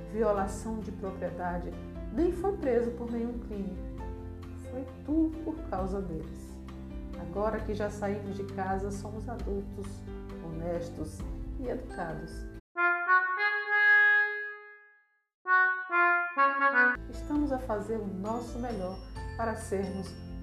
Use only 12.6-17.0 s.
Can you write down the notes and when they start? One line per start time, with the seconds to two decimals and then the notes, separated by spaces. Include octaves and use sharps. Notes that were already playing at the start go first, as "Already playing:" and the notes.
12.77 F4
13.08 F#4
13.38 G#4
13.68 G#4
15.48 F#4
15.92 F4
16.38 C#4
16.60 C#4
16.74 B3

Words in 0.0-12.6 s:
violação de propriedade, nem foi preso por nenhum crime. Foi tudo por causa deles. Agora que já saímos de casa, somos adultos, honestos e educados.